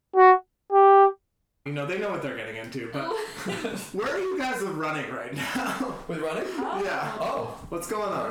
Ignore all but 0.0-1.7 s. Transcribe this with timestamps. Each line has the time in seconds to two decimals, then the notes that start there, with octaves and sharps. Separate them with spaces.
0.16 F#4
0.72 G4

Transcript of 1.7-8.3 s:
You know, they know what they're getting into. But where are you guys running right now? With running? yeah, Oh, what's going on?